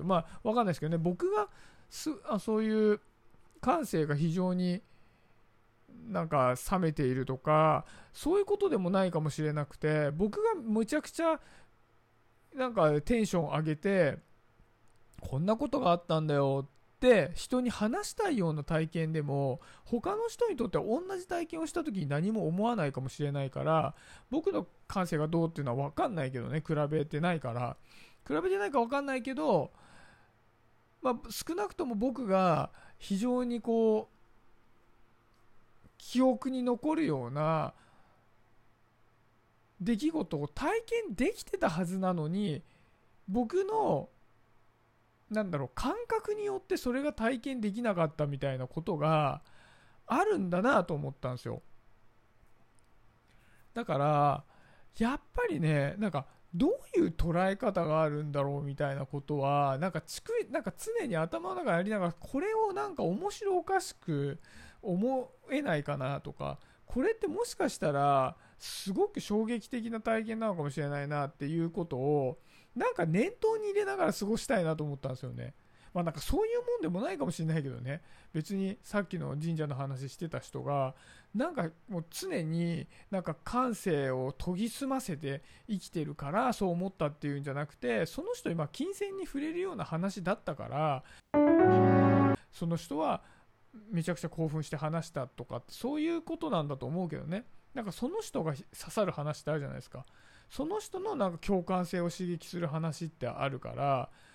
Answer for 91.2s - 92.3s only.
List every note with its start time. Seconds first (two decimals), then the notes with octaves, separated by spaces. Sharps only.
91.34 D4
91.47 E4
91.59 A2 G3 C#4 F#4